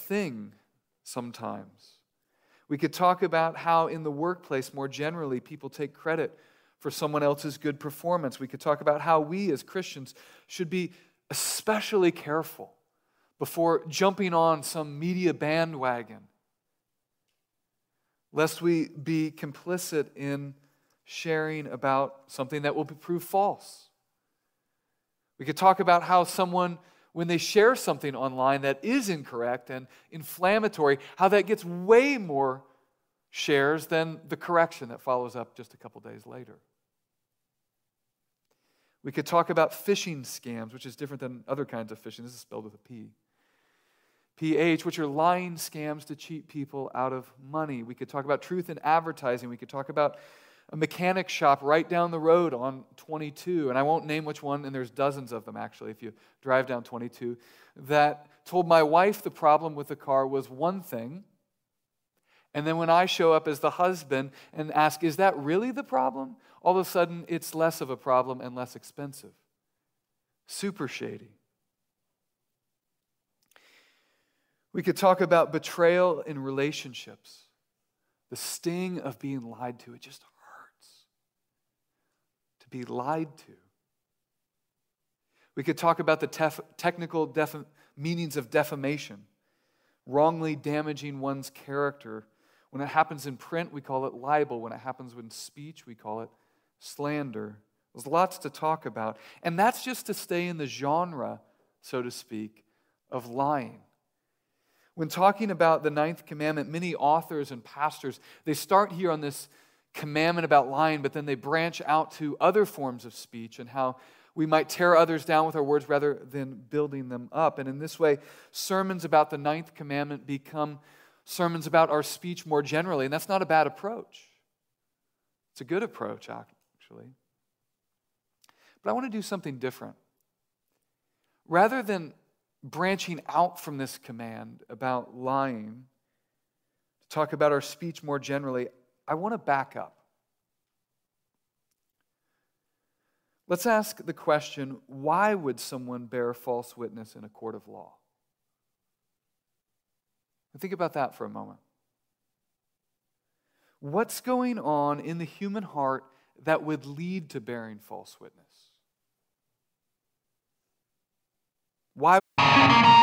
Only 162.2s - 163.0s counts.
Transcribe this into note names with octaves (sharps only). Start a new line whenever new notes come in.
D#2 C#3
C3 C#4
A#3
D3 A#5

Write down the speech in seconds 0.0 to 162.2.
thing sometimes. We could talk about how in the workplace, more generally, people take credit for someone else's good performance. We could talk about how we as Christians should be especially careful before jumping on some media bandwagon, lest we be complicit in sharing about something that will prove false. We could talk about how someone, when they share something online that is incorrect and inflammatory, how that gets way more shares than the correction that follows up just a couple days later. We could talk about phishing scams, which is different than other kinds of phishing. This is spelled with a P. PH, which are lying scams to cheat people out of money. We could talk about truth in advertising. We could talk about a mechanic shop right down the road on 22, and I won't name which one, and there's dozens of them actually if you drive down 22, that told my wife the problem with the car was one thing. And then when I show up as the husband and ask, is that really the problem? All of a sudden, it's less of a problem and less expensive. Super shady. We could talk about betrayal in relationships. The sting of being lied to, it just hurts to be lied to. We could talk about the tef- technical def- meanings of defamation, wrongly damaging one's character. When it happens in print, we call it libel. When it happens in speech, we call it slander. There's lots to talk about. And that's just to stay in the genre, so to speak, of lying. When talking about the ninth commandment, many authors and pastors, they start here on this commandment about lying, but then they branch out to other forms of speech and how we might tear others down with our words rather than building them up. And in this way, sermons about the ninth commandment become sermons about our speech more generally. And that's not a bad approach, it's a good approach, actually. But I want to do something different. Rather than branching out from this command about lying, to talk about our speech more generally, I want to back up. Let's ask the question why would someone bear false witness in a court of law? Think about that for a moment. What's going on in the human heart that would lead to bearing false witness? Why